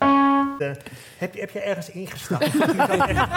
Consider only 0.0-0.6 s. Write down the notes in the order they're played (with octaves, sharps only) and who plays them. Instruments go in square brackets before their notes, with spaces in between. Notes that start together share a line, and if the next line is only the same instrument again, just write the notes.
[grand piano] C#4